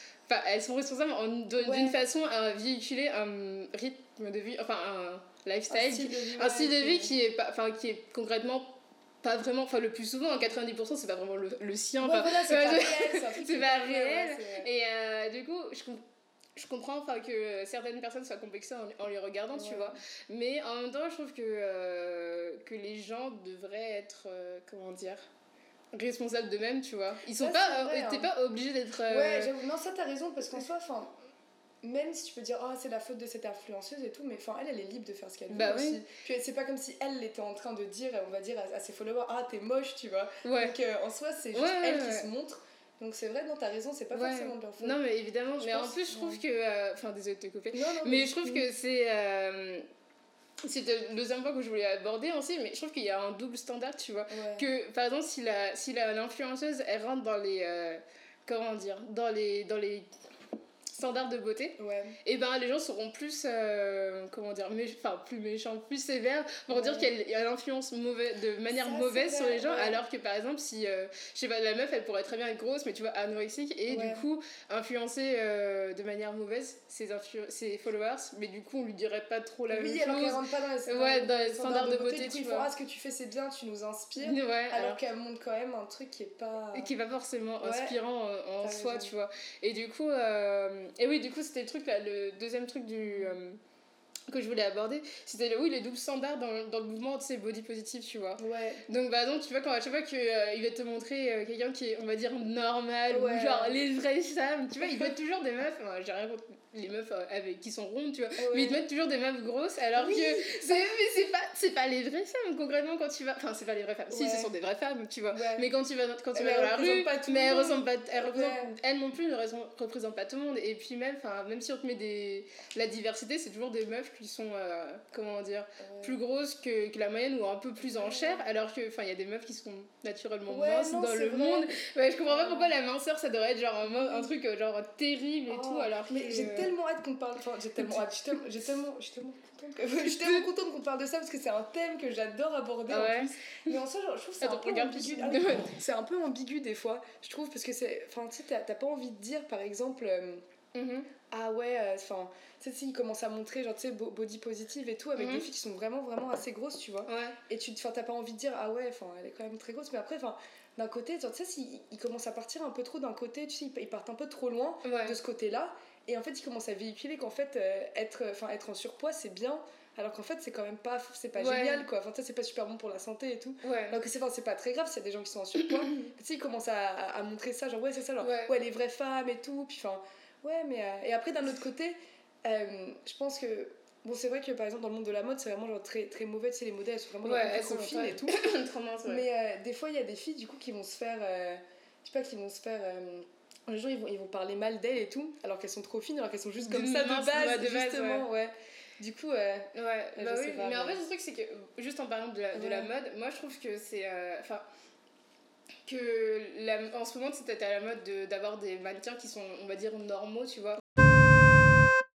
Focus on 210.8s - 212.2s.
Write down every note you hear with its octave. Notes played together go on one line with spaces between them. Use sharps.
A1 D2 C#3 C5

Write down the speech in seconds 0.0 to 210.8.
Enfin, elles sont responsables d'une Ouais. façon à véhiculer un rythme de vie, enfin un lifestyle, un style de vie, un style de qui- vie qui est, pas, enfin, qui est concrètement pas vraiment, enfin le plus souvent, en 90%, c'est pas vraiment le, le sien. Enfin, voilà, c'est pas je- réel, c'est pas réel. Et euh, du coup, je, com- je comprends enfin, que certaines personnes soient complexées en, en les regardant, tu Ouais. vois. Mais en même temps, je trouve que, euh, que les gens devraient être, euh, comment dire, responsables d'eux-mêmes, tu vois. Ils sont Ouais, pas, vrai, euh, t'es hein. pas obligé d'être. euh, Ouais, j'avoue. Non, ça, t'as raison, parce qu'en soi, enfin. Même si tu peux dire, oh, c'est la faute de cette influenceuse et tout, mais enfin, elle, elle est libre de faire ce qu'elle veut Bah oui. aussi. Puis c'est pas comme si elle était en train de dire, on va dire à, à ses followers, ah, t'es moche, tu vois. ouais. Donc euh, en soi, c'est juste Ouais, elle qui se montre. Donc c'est vrai, non, t'as raison, c'est pas Ouais. forcément faute. Non, mais évidemment, Je mais en plus, je trouve que. euh, Enfin, désolé de te couper. Non, non, Mais je trouve que c'est. euh, C'était le deuxième point que je voulais aborder aussi, mais je trouve qu'il y a un double standard, tu vois. Ouais. que par exemple si la si la- l'influenceuse elle rentre dans les euh, comment dire dans les dans les standards de beauté Ouais. et ben les gens seront plus euh, comment dire enfin plus méchants plus sévères pour Ouais. dire qu'elle elle influence mauvais de manière Ça, mauvaise sur les gens ouais. alors que par exemple si euh, je sais pas la meuf elle pourrait très bien être grosse mais tu vois anorexique et du coup influencer euh, de manière mauvaise ses ses followers mais du coup on lui dirait pas trop la oui, même alors qu'elle chose rentre pas dans les, Ouais, dans les standards de beauté, tu vois. ce que tu fais, c'est bien, tu nous inspires. Alors, alors qu'elle montre quand même un truc qui est pas. qui est pas forcément inspirant en, soi, raison. tu vois. Et du coup, euh, et oui, du coup, c'était le truc là, le deuxième truc du euh, que je voulais aborder, c'était le, oui, les doubles standards dans, dans le mouvement, tu sais, body positive, tu vois. Ouais. Donc, par exemple, tu vois, quand à chaque fois qu'il va te montrer euh, quelqu'un qui est, on va dire, normal, Ouais. ou genre les vraies femmes, tu vois, ils mettent toujours des meufs, enfin, j'ai rien contre les meufs euh, avec, qui sont rondes, tu vois, mais ils te mettent toujours des meufs grosses, alors Oui. que c'est, mais c'est pas, c'est pas les vraies femmes, concrètement, quand tu vas, enfin, c'est pas les vraies femmes, si, ce sont des vraies femmes, tu vois. Mais quand tu vas, quand tu Mais vas dans la rue, pas tout le mais elles ressemblent pas, elles, elles non plus ne représentent pas tout le monde. Et puis même, enfin, même si on te met des, la diversité, c'est toujours des meufs qui sont, euh, comment dire, Ouais. plus grosses que, que la moyenne ou un peu plus en chair, alors que, enfin, il y a des meufs qui sont naturellement Ouais, minces non, dans le vrai. monde. Ouais, je comprends pas pourquoi la minceur, ça devrait être genre un, truc euh, genre terrible et Oh, tout, alors mais que- j'ai tellement hâte qu'on parle. Enfin, j'ai tellement hâte. J'ai tellement, j'ai tellement, je suis tellement contente. que- Je suis tellement coentente qu'on parle de ça parce que c'est un thème que j'adore aborder Ah ouais. en plus. Mais en soi, genre, je trouve que c'est un peu ambigu. plus. Ah oui, c'est un peu ambigu des fois, je trouve, parce que c'est. Enfin, tu sais, t'as t'as pas envie de dire, par exemple. euh, Mhm. Ah ouais, enfin, tu sais, s'ils commencent à montrer, genre, tu sais, bo- body positive et tout, avec Mhm. des filles qui sont vraiment, vraiment assez grosses, tu vois. Ouais. Et tu t'as pas envie de dire, ah ouais, enfin, elle est quand même très grosse, mais après, enfin, d'un côté, tu sais, s'ils ils commencent à partir un peu trop d'un côté, tu sais, ils, ils partent un peu trop loin Ouais. de ce côté-là, et en fait, ils commencent à véhiculer qu'en fait, euh, être, être en surpoids, c'est bien, alors qu'en fait, c'est quand même pas, c'est pas Ouais. génial, quoi. Enfin, c'est pas super bon pour la santé et tout. Ouais. Alors que c'est enfin, c'est pas très grave s'il y a des gens qui sont en surpoids. tu sais, ils commencent à, à, à montrer ça, genre, ouais, c'est ça, genre, Ouais. ouais. les vraies femmes et tout, puis enfin, ouais, mais. euh, et après, d'un autre côté, euh, je pense que. Bon, c'est vrai que par exemple, dans le monde de la mode, c'est vraiment genre très, très mauvais, tu sais, les modèles, elles sont vraiment Ouais, elles sont fines et tout. Trop minces, ouais. Mais euh, des fois, il y a des filles, du coup, qui vont se faire. euh, je sais pas, qui vont se faire. euh, les gens, ils vont, ils vont parler mal d'elles et tout, alors qu'elles sont trop fines, alors qu'elles sont juste comme De ça de minces, base, ouais, de base, justement, ouais. Du coup, euh, Ouais, Je bah sais oui, pas, mais en fait, le truc, c'est que, juste en parlant de la, de la Ouais. mode, moi je trouve que c'est. euh, Enfin. Que la, en ce moment, c'était à la mode de- d'avoir des mannequins qui sont, on va dire, normaux, tu vois.